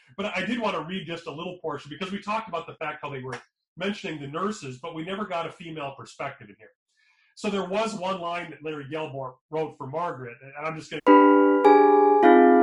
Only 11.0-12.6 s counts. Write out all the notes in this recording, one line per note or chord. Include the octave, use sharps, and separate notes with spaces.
D4 G4 B4 B5
D4 G4 G#4 G#5
C4 D#4 F4 G#4 F5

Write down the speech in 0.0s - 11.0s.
but I did want to read just a little portion because we talked about the fact how they were mentioning the nurses, but we never got a female perspective in here. So there was one line that Larry Gelbart wrote for Margaret, and I'm just going